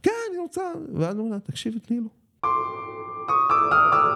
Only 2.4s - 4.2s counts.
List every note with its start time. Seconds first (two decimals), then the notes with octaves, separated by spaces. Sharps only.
2.43 C6 D6
3.28 C#6 D#6
3.50 D6 E6
3.71 D#6 F6
3.92 D6 E6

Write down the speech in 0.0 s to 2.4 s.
כן, אני רוצה, ואז הוא אומר, תקשיבי, תני לו, תני לו,